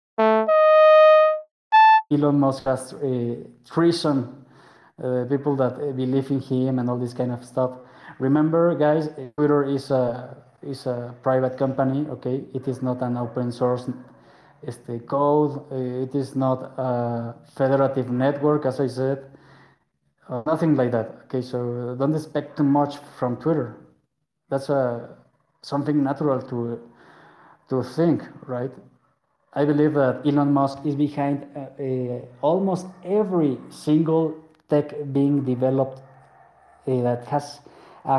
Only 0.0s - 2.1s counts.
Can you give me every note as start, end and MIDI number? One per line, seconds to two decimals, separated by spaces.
0.18 0.43 57
0.48 1.40 75
1.73 1.97 81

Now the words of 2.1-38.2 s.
Elon Musk has uh, treason uh, people that believe in him and all this kind of stuff. Remember, guys, Twitter is a is a private company. Okay, it is not an open source este, code. it is not a federative network, as I said. Uh, nothing like that. Okay, so don't expect too much from Twitter. That's a something natural to to think, right? I believe that Elon Musk is behind uh, uh, almost every single tech being developed uh, that has a